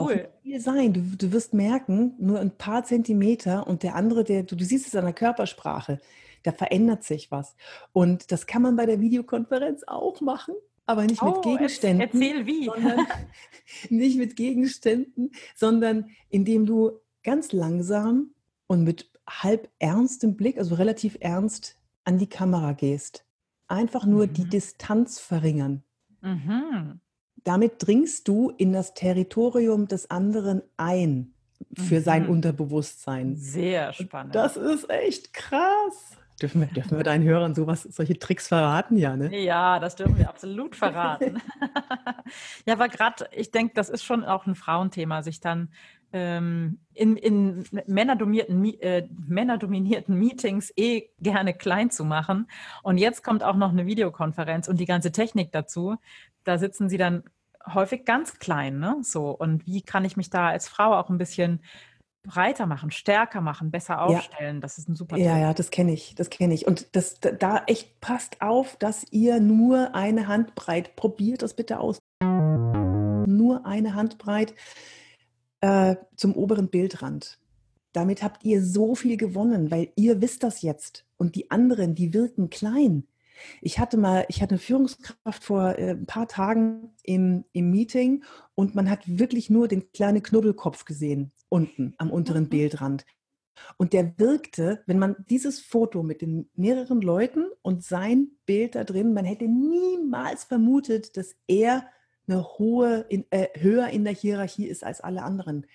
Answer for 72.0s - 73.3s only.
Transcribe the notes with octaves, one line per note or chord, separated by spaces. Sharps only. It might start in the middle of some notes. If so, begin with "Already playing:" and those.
F#3
D#3
A#2
G#2
F#2
G#2